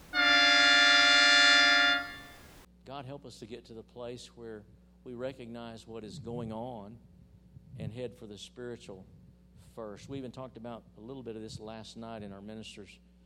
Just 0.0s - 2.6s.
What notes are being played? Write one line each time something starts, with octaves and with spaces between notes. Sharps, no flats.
C#4 D4 F5